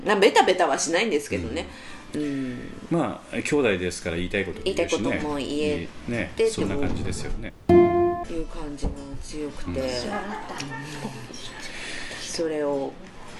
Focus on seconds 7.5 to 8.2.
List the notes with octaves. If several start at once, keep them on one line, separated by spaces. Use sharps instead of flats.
F4